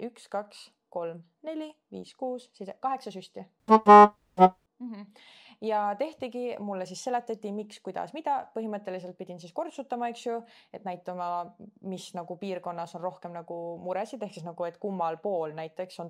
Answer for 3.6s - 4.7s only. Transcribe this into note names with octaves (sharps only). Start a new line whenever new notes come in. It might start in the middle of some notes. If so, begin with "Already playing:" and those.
A3
G#3
F#3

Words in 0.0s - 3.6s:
üks, kaks, kolm, neli, viis, kuus, seitse, kaheksa süsti.